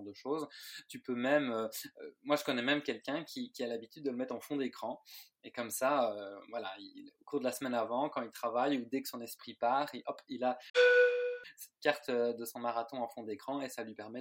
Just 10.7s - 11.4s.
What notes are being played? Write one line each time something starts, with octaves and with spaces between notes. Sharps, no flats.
B4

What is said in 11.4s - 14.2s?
cette carte de son marathon en fond d'écran et ça lui permet